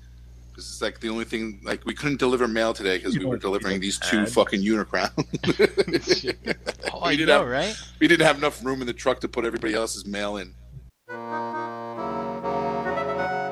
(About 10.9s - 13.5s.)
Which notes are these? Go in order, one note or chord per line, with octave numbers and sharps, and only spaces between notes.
A#2 A#3 B4
D#4
A#2 A#3 D#4
D#2 C#3 F#3 A#3 E4
D#2 C#3 F#3 A#3
E2 C#3 F#3 F#4
E5
E5
F#5
C#3 F#3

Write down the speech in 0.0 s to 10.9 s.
This is like the only thing. Like, we couldn't deliver mail today because we were delivering these two bad. fucking Unicron. oh, I We did know, have- right? we didn't have enough room in the truck to put everybody else's mail in.